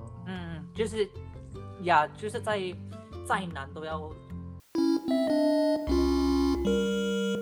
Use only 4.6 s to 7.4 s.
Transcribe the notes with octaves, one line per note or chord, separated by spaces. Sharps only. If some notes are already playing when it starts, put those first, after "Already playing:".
C#4 E4
C4 E5
D4 D#5
C2 C#4 F4
G3 A#4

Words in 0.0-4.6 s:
嗯嗯，就是呀，就是在再难都要